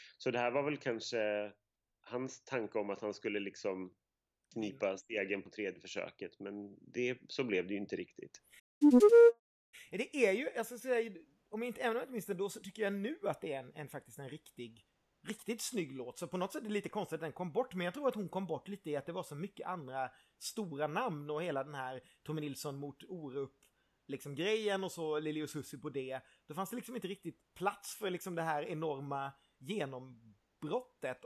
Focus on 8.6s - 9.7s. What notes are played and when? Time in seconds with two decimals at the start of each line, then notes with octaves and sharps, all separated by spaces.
8.82 D4
8.92 B3
9.01 G#4
9.11 A#4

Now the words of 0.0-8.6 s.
Så det här var väl kanske hans tanke om att han skulle liksom knipa stegen på tredje försöket men det, så blev det ju inte riktigt.